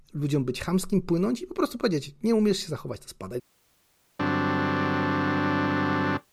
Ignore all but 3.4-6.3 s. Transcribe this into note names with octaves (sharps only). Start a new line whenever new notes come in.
G2 D3 F#3 C4 D4